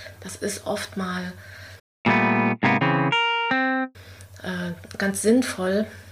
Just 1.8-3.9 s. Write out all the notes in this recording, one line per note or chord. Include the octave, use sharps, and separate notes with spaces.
A#2 G3 A3 B3
G#2 C3 A#3 B3
C#3 E3 C4
A#4
C4